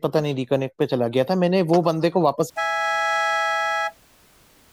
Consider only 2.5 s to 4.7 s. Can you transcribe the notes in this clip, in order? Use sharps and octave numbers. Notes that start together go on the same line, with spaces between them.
E5 G#5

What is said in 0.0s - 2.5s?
पता नहीं रिकनेक्ट पे चला गया था। मैंने वो बंदे को वापस